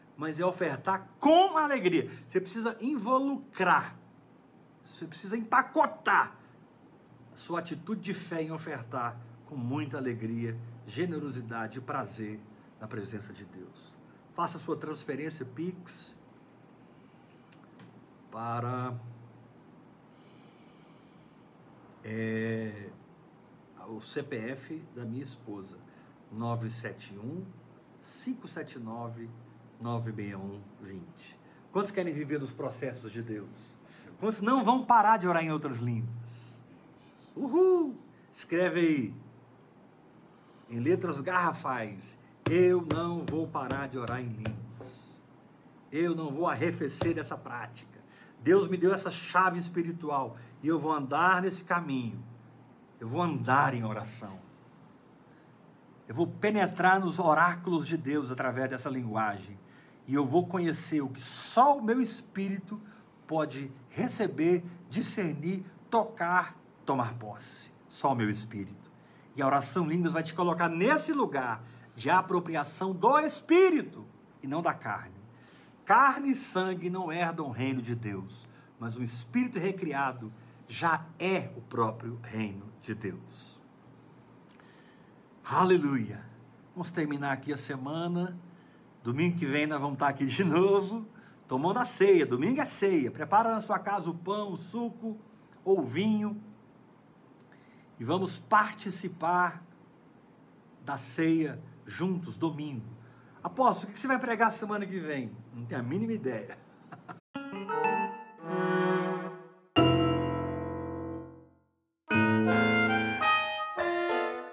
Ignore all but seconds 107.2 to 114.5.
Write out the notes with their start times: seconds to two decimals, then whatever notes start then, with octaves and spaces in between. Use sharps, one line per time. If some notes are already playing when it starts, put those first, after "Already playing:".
107.36 C#4
107.52 G3 G#4
107.69 D#3 A4 A#5 E6 F#6
107.84 G3 A3 A#3 A5
108.43 E3 F#3
109.76 F1 E4 E6 F7
112.10 A2 A3 D#4 F#6 D#7
112.47 E2 C5 F5
112.88 G5
113.21 D#5 G#5 A5 D#6
113.77 F4 D5 D#5 A6
114.09 B3 A4